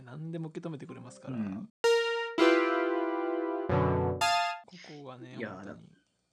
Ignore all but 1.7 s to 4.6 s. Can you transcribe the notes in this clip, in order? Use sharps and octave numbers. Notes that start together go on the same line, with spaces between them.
A#4
E4 F4 G4 B4
F#2 B2 D3
F5 A5 D#6 G#6 D#7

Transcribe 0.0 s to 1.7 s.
何でも受け止めてくれますから、うん。